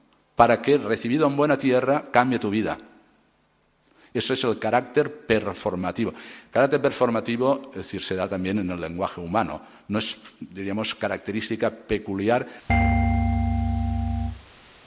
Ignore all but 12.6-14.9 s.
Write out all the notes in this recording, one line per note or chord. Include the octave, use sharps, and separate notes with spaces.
C2 F#2 A#3 F5 G5 C7